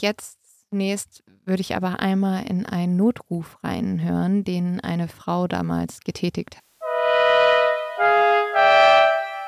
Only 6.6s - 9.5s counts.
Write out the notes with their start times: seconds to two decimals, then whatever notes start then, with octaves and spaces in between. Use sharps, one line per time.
6.84 B4 D#5 E5
7.98 G#4 F5
8.55 D5 E5 G5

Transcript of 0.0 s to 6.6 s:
Jetzt zunächst würde ich aber einmal in einen Notruf reinhören, den eine Frau damals getätigt